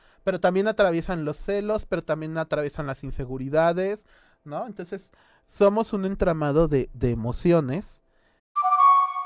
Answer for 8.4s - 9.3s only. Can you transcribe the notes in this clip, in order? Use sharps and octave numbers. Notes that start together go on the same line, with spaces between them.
D6
F#5
D6
C#6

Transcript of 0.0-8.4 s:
pero también atraviesan los celos, pero también atraviesan las inseguridades, ¿no? Entonces, somos un entramado de, emociones